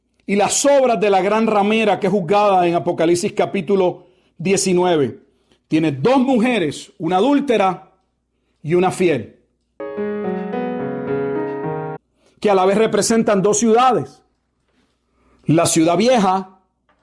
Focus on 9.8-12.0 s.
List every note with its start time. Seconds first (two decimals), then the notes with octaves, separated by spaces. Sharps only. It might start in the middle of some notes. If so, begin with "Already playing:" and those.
Already playing: D#4 G#4 C#5
9.97 G#3
10.24 F#3
10.53 B3
10.79 C#3
11.07 C#3
11.35 D#4
11.63 D#3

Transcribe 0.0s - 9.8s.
y las obras de la gran ramera que es juzgada en Apocalipsis capítulo 19. Tiene dos mujeres, una adúltera y una fiel,